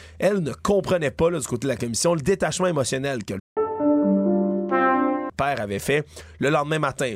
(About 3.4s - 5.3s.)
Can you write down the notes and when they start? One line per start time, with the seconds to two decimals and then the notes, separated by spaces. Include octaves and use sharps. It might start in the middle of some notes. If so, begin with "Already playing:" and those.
3.57 A4
3.80 D4
4.02 G3
4.26 F4
4.49 F4
4.71 C4 F4
4.94 D4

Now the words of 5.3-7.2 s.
père avait fait le lendemain matin.